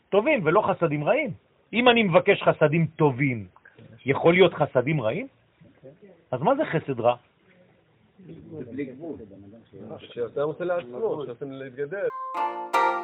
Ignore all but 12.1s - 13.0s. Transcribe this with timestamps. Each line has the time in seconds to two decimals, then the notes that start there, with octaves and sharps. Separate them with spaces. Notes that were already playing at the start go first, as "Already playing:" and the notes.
Already playing: C5
12.34 F3 A#3 D4
12.73 F3 A#3 D4 G4 A#4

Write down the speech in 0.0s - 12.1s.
טובים ולא חסדים רעים. אם אני מבקש חסדים טובים, יכול להיות חסדים רעים? אז מה זה חסד רע? שאדם עושה לעצמו, שאתם להתגדל.